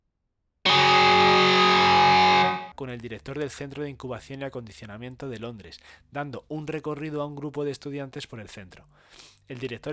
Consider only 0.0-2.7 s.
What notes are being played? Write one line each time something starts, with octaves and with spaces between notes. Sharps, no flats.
F#3 G#4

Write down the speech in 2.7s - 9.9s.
con el director del Centro de Incubación y Acondicionamiento de Londres, dando un recorrido a un grupo de estudiantes por el centro. El director